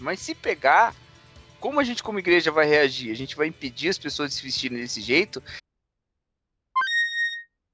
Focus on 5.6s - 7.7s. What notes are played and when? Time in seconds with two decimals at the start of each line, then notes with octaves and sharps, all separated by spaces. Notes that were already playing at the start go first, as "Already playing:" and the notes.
6.76 C6
6.81 G6
6.87 A#6